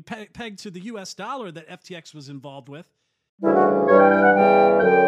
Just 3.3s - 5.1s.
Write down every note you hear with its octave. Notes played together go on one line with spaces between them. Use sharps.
D2 C#3 E3 G3 E4
F#4
G2 E3 G3 C#5
G5
G5
F#5
E2 C#3 E3 G3 G5
F#2 D3 F#3 G5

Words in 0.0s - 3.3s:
pe- pegged to the US dollar that FTX was involved with,